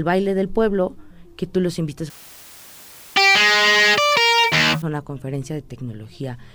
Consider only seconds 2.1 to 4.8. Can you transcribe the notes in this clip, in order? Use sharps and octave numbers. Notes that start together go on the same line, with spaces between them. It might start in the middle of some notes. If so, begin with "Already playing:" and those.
G4
G#3
D5
A#4
D#2